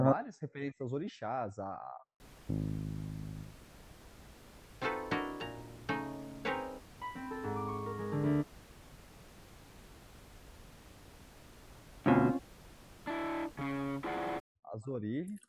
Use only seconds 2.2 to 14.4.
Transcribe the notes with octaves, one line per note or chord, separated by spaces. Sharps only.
G#1
C4 D#4 F4 F#4 A4 B4
D4 E4 F#4 A#4 D#5
A#2 A#5
C#3 A3 D#4
C4 D#4 G#4 A#4 B4 C#5
B5
C4
A4
G#2
D6
C#6
A#4
G#3
D3
D2
D2 B2 C4 C#4 F4
D4 E4
C#3 C#4
E4 F4 G#4 C5 D5 F#5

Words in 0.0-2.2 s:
várias referências aos orixás, a,